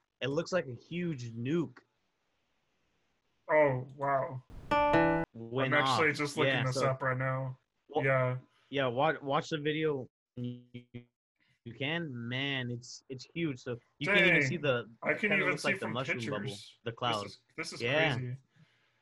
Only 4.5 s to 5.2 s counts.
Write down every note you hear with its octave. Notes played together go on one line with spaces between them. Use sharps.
D4
E3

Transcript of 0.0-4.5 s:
It looks like a huge nuke. Oh wow!